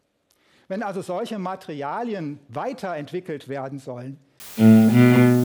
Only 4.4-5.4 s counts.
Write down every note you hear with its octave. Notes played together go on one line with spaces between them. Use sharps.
A2
B2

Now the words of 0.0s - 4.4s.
Wenn also solche Materialien weiterentwickelt werden sollen,